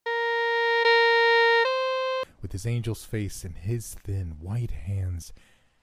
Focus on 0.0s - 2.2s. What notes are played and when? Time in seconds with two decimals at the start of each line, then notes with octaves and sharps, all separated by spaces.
0.06 A#4
0.85 A#4
1.65 C5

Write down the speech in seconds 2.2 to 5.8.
with his angel's face and his thin, white hands,